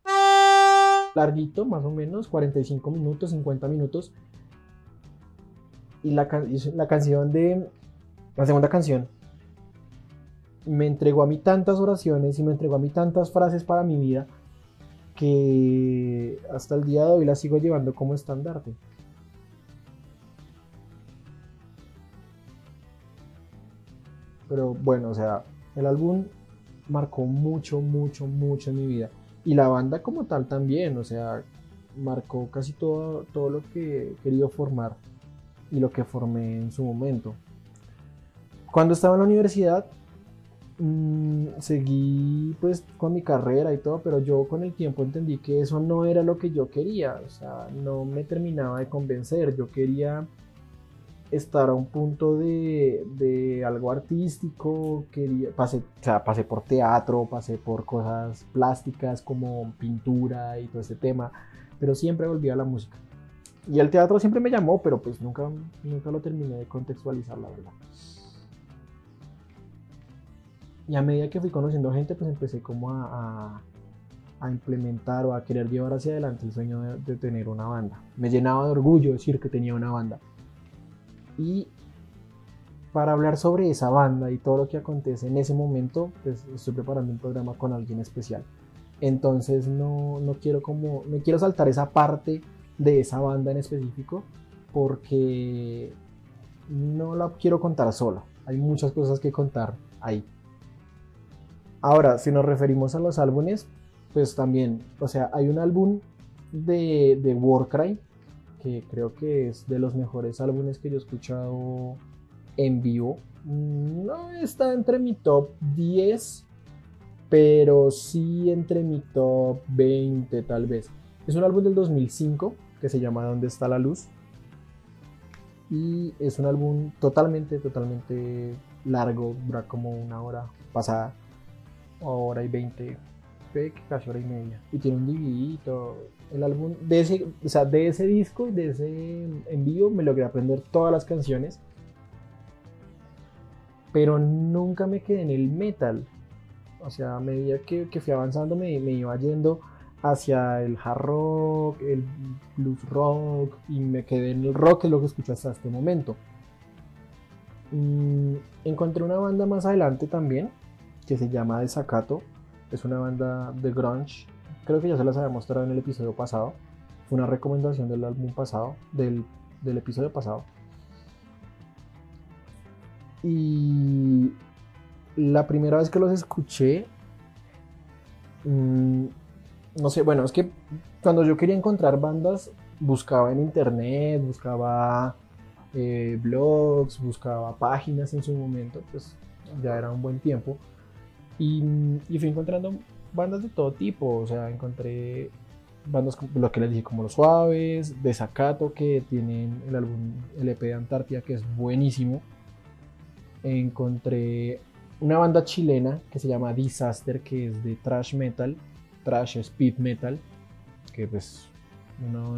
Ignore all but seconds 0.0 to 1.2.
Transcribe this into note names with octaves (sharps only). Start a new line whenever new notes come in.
G4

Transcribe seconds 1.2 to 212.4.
larguito, más o menos, 45 minutos, 50 minutos. Y la, la canción de. La segunda canción me entregó a mí tantas oraciones y me entregó a mí tantas frases para mi vida que hasta el día de hoy la sigo llevando como estandarte. Pero bueno, o sea, el álbum marcó mucho, mucho, mucho en mi vida. Y la banda como tal también, o sea, marcó casi todo, todo lo que he querido formar y lo que formé en su momento. Cuando estaba en la universidad, mmm, seguí pues con mi carrera y todo, pero yo con el tiempo entendí que eso no era lo que yo quería, o sea, no me terminaba de convencer, yo quería estar a un punto de, algo artístico, quería, pasé, o sea, pasé por teatro, pasé por cosas plásticas como pintura y todo ese tema, pero siempre volví a la música. Y el teatro siempre me llamó, pero pues nunca, nunca lo terminé de contextualizar, la verdad. Y a medida que fui conociendo gente, pues empecé como a, a, implementar o a querer llevar hacia adelante el sueño de, de tener una banda. Me llenaba de orgullo decir que tenía una banda y para hablar sobre esa banda y todo lo que acontece en ese momento, pues estoy preparando un programa con alguien especial. Entonces no, no quiero como, no quiero saltar esa parte de esa banda en específico porque no la quiero contar sola. Hay muchas cosas que contar ahí. Ahora, si nos referimos a los álbumes, pues también, o sea, hay un álbum de, de Warcry que creo que es de los mejores álbumes que yo he escuchado en vivo. No está entre mi top 10, pero sí entre mi top 20 tal vez. Es un álbum del 2005 que se llama ¿Dónde está la luz? Y es un álbum totalmente, totalmente largo, dura como una hora pasada, hora y 20 casi hora y media. Y tiene un todo. El álbum, de ese, o sea, de ese disco y de ese en vivo me logré aprender todas las canciones. Pero nunca me quedé en el metal. O sea, a medida que, que fui avanzando me, me iba yendo hacia el hard rock, el blues rock y me quedé en el rock, que es lo que escucho hasta este momento. Encontré una banda más adelante también que se llama Desacato es una banda de grunge. Creo que ya se las había mostrado en el episodio pasado. Fue una recomendación del álbum pasado, del, episodio pasado. Y la primera vez que los escuché, mm, no sé, bueno, es que cuando yo quería encontrar bandas buscaba en internet, buscaba eh, blogs, buscaba páginas en su momento, pues ya era un buen tiempo. Y, fui encontrando bandas de todo tipo, o sea, encontré bandas como lo que les dije como Los Suaves, Desacato que tienen el álbum LP de Antártida que es buenísimo. Encontré una banda chilena que se llama Disaster que es de thrash metal, thrash speed metal, que pues uno